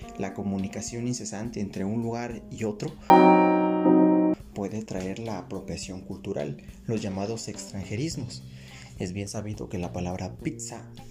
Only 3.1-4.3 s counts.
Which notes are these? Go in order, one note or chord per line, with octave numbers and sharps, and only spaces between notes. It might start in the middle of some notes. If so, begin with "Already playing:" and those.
Already playing: F#3 C4 D#4 G5 A#5
F#3 C4 D#4